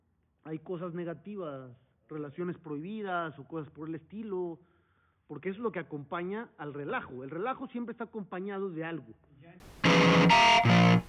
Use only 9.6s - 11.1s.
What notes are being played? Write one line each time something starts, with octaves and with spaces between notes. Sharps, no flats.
E3 F3 C#4 G#4 B4
E5 F5 A#5
A#2 F3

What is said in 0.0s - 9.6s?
Hay cosas negativas, relaciones prohibidas o cosas por el estilo. Porque eso es lo que acompaña al relajo. El relajo siempre está acompañado de algo.